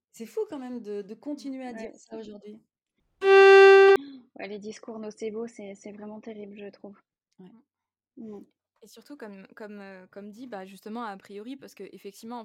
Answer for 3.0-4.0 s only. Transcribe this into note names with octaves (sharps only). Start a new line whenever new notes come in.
G4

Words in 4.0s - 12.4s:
Ouais, les discours nocebo, c'est c'est vraiment terrible, je trouve. Ouais. Mmh. Et surtout, comme, comme, euh, comme dit, bah, justement, a priori, parce que effectivement, en